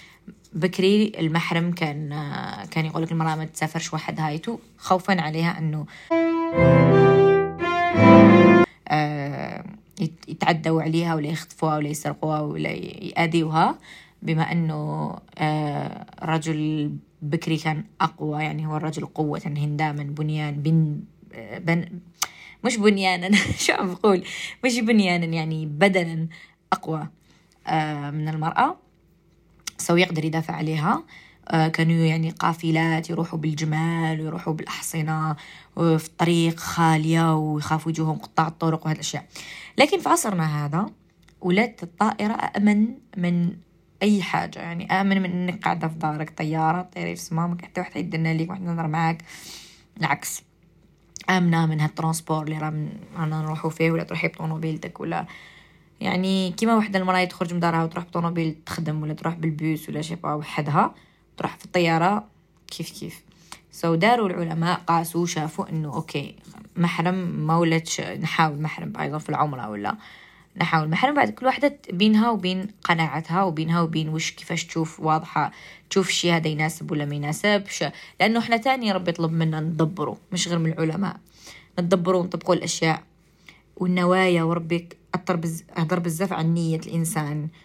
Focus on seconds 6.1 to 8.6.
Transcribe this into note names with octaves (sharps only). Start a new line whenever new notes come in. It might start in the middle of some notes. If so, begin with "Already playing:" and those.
Already playing: E4
E2 C3 E3 C5
G4
F4
A2 E3 G3 C4 E4
F4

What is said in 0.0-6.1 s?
بكري المحرم كان كان يقول لك المرأة ما تسافرش وحدها هايتو خوفا عليها إنه